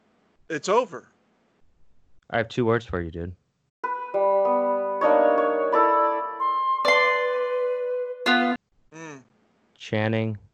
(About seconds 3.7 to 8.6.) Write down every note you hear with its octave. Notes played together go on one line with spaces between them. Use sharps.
B4
G3
B3
A#3 D4 D#4 C#5
C#5
E4 A4 D5 B5
C6
B4 D5 C6
B3 F4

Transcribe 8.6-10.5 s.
Mm, Channing